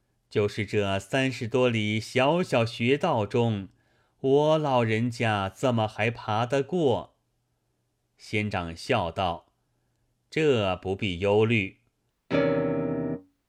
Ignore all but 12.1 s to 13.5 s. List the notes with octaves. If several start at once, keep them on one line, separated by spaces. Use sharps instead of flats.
E2 C3 D#3 A3 C#4 D5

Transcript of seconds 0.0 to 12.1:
就是这三十多里小小穴道中，我老人家怎么还爬得过？仙长笑道：“这不必忧虑，